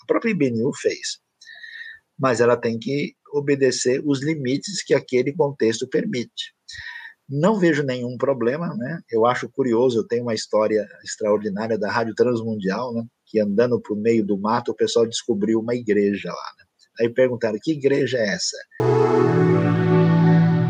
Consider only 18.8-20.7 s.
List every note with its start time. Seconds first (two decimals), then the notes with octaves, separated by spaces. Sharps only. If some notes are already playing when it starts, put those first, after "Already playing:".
Already playing: B2 E4 F#4 G#4 A4
19.15 A2 E3 D4 F#4
20.30 B2